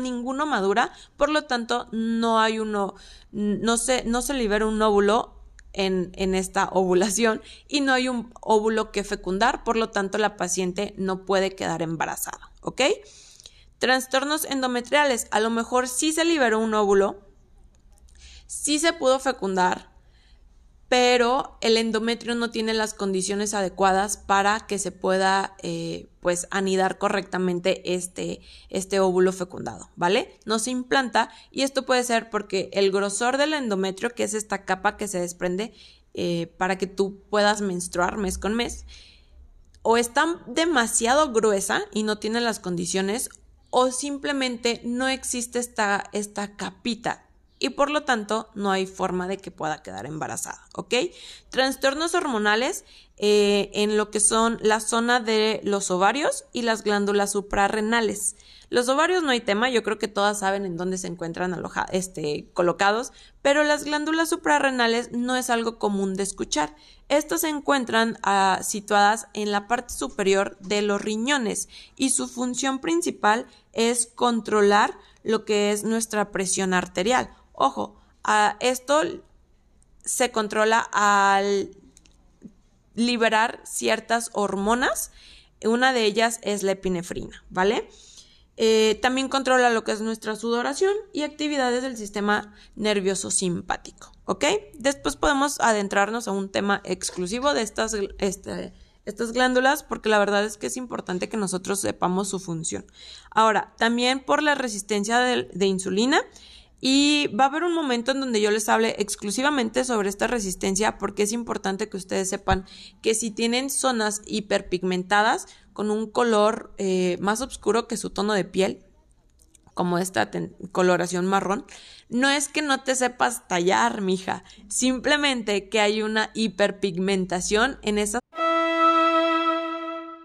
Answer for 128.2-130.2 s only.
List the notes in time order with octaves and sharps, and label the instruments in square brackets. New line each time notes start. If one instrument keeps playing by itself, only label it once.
[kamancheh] E4 E5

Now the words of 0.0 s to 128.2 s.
ninguno madura, por lo tanto no hay uno, no se, no se libera un óvulo en, esta ovulación y no hay un óvulo que fecundar, por lo tanto la paciente no puede quedar embarazada, ¿ok? Trastornos endometriales, a lo mejor sí se liberó un óvulo, sí se pudo fecundar, pero el endometrio no tiene las condiciones adecuadas para que se pueda eh, pues anidar correctamente este, este óvulo fecundado, ¿vale? No se implanta y esto puede ser porque el grosor del endometrio, que es esta capa que se desprende eh, para que tú puedas menstruar mes con mes, o está demasiado gruesa y no tiene las condiciones, o simplemente no existe esta, esta capita y por lo tanto no hay forma de que pueda quedar embarazada, ¿ok? Trastornos hormonales eh, en lo que son la zona de los ovarios y las glándulas suprarrenales. Los ovarios no hay tema, yo creo que todas saben en dónde se encuentran este, colocados, pero las glándulas suprarrenales no es algo común de escuchar. Estas se encuentran ah, situadas en la parte superior de los riñones y su función principal es controlar lo que es nuestra presión arterial. Ojo, esto se controla al liberar ciertas hormonas. Una de ellas es la epinefrina, ¿vale? Eh, también controla lo que es nuestra sudoración y actividades del sistema nervioso simpático, ¿ok? Después podemos adentrarnos a un tema exclusivo de estas, este, estas glándulas porque la verdad es que es importante que nosotros sepamos su función. Ahora, también por la resistencia de insulina, y va a haber un momento en donde yo les hable exclusivamente sobre esta resistencia porque es importante que ustedes sepan que si tienen zonas hiperpigmentadas con un color eh, más oscuro que su tono de piel, como esta coloración marrón, no es que no te sepas tallar, mija, simplemente que hay una hiperpigmentación en esa